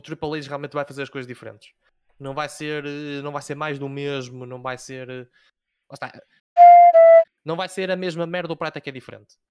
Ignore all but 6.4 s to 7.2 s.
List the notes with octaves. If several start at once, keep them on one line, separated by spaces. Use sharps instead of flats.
F5
E5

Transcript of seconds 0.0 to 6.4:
Triple H realmente vai fazer as coisas diferentes. Não vai ser, não vai ser mais do mesmo, não vai ser. Está,